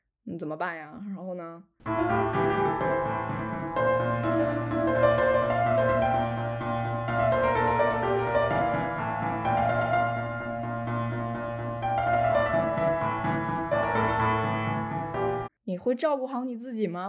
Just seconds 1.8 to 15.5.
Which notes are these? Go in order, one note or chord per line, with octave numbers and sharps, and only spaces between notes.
A2 E4
F4
A2 G4
E3 G4
G4
E3
A4
E3 C5
A2
E3
E3
A#2 C5
A#2
A#2 E4
D4
A#2
D4
A#2 E4
C5
A#2
D5
A#2 C5
D5
A#2
F5
A#2 E5
C5
A#2 E5
G5
A#2
A#2
A#2
A#2
A#2 F5
E5
A#2 C5
A#4
A#2 A4
A#4
A#2 D5
A4
A#2 G4
A#4
A#2
D5
E3 F5
E3
A2
E3
A#2 G5
F5
A#2 F5
F5
A#2 F5
A#2
A#2
A#2
A#2
A#2
A#2
A#2
A#2 G5
F5
A#2
F5
E5
A2
D5
E5
E3
E3 E5
A2
E3
E3
A2 D5
A#4
A2 A4
A4
A2
E3
E3
E3
A#2 G4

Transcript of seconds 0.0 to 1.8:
你怎么办呀？然后呢？